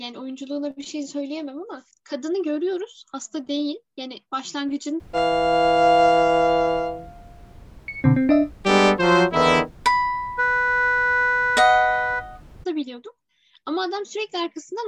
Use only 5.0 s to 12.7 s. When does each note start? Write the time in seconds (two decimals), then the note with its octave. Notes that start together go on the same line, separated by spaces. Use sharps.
5.14 E3 F5
7.88 C#7
8.04 B2 D3 C4
8.16 C4
8.29 D4 D#5 E5
8.66 G3 G#3 B3 D4 G4 A4
8.99 F3 F#3 C5
9.33 E2 D3 D#3 B3 E4
9.86 B5
10.38 B4
11.57 D#5 F#5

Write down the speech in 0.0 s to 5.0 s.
yani oyunculuğuna bir şey söyleyemem ama kadını görüyoruz hasta değil yani başlangıcını